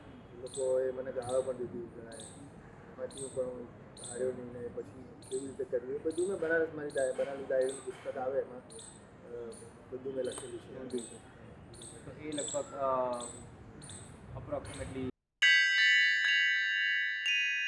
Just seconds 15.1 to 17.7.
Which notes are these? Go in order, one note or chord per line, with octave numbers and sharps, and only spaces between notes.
G6 G#6 B6 C#7 F7 F#7
A6
G#6 F7
D#7 F7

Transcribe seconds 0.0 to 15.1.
એ લોકોએ મને ગાળો પણ દીધી ઘણાએ. એમાંથી હું પણ હાર્યો નહીં ને પછી કેવી રીતે કરવું એ બધું મેં બનારસ મારી બનારસ ડાયરીનું પુસ્તક આવે એમાં. બધું મેં લખેલું છે તો એ લગભગ અપ્રોક્સિમેટલી